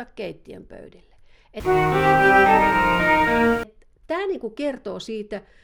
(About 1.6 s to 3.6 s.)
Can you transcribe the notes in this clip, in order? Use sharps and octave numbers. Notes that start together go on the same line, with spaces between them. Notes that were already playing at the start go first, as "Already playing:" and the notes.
D#3 F#4
C4 G4
G3 G4
G4
D#4 A4
A#4
F3
D#4
A#3